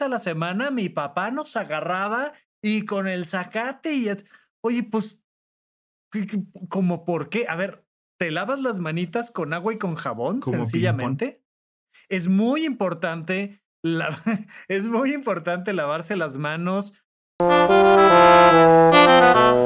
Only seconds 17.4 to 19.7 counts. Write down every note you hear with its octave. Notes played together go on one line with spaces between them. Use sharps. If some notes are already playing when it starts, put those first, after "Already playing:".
Already playing: F3
D4
G3 F4
F4
E4
F3
E3
F3 D4
C4
B3
B2 A3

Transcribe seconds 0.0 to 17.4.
a la semana mi papá nos agarraba y con el zacate y... Oye, pues ¿Como por qué? A ver, ¿te lavas las manitas con agua y con jabón sencillamente? Es muy importante, es muy importante lavarse las manos